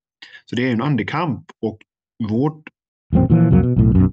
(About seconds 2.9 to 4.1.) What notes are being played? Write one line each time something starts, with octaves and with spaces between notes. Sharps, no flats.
D#1 A1 F#2 C4
A#2 E3 F3
C2 F2 F#3 A#3
B2
B1 A2
B1 F#2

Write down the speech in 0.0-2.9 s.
Så det är en andekamp och vårt